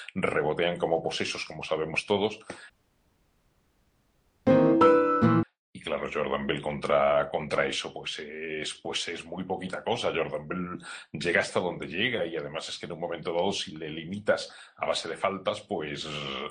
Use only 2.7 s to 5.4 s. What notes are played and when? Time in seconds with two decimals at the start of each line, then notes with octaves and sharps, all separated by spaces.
4.47 D#3 E3 A#3 C4
4.81 D4 B4 E6
5.22 A#2 E3 F3